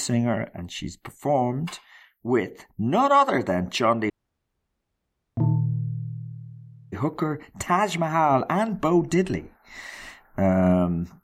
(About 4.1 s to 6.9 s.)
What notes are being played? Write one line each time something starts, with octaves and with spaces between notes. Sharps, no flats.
A#2 D#3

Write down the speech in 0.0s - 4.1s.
singer, and she's performed with none other than John Lee